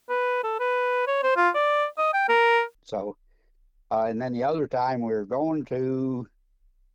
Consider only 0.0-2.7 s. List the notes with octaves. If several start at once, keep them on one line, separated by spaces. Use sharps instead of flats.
B4
A4
B4
C#5
C5
F4
D5
D#5
G5
A#4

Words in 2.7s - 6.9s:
So, uh, and then the other time we were going to,